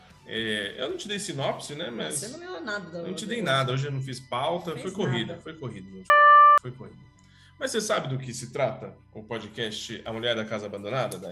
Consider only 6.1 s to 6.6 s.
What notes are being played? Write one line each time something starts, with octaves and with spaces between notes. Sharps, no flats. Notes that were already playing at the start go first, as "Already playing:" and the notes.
Already playing: D5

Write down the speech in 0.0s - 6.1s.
É, eu não te dei sinopse, né? Mas Você não leu nada. da- não te dei nada. Hoje eu não fiz pauta. Fez Foi corrida, nada. foi corrida, gente.